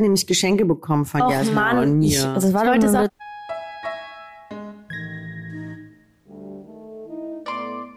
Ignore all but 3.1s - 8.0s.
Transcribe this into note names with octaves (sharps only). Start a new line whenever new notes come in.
G#5
E5
E5 C#6 A#6
G#3
A2 D#3 E3 G#6 A#6
D#4
D2 G3
D#3 A3 A4
D#4 E4
A2 A3 B3 D5 C6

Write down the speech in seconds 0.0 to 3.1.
nämlich Geschenke bekommen von Och, Mann, und mir. ich- also es war Ich wollte es auch